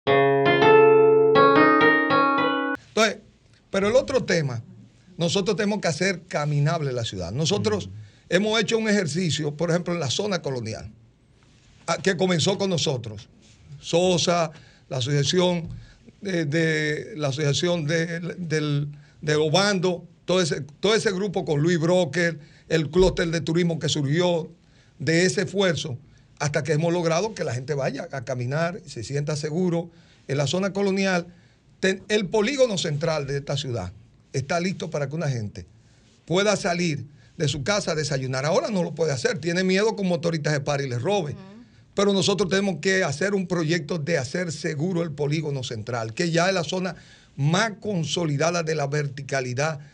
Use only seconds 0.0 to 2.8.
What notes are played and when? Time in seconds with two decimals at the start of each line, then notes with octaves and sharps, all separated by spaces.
0.07 C#3
0.46 F4
0.62 A4
1.35 C#4
1.55 D#4
1.81 A#4
2.10 C#4
2.38 B4